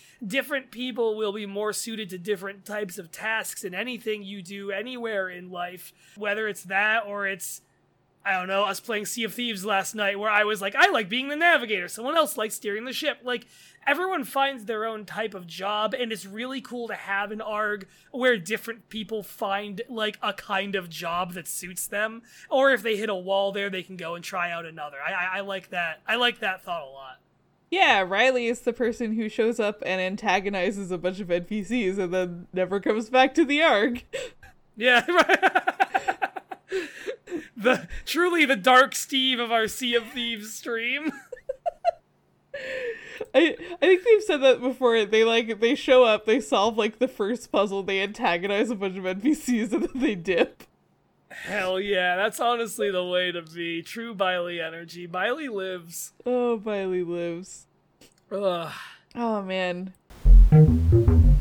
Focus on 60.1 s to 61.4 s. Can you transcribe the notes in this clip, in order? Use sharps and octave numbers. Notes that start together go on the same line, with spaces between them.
F1
D#3
E2
A#2
E2
G1